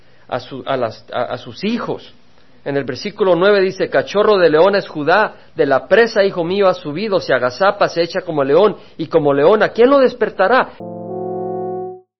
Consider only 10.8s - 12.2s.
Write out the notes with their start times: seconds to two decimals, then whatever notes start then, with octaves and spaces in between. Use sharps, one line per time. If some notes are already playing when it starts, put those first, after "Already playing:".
Already playing: A2 F3
11.06 F#4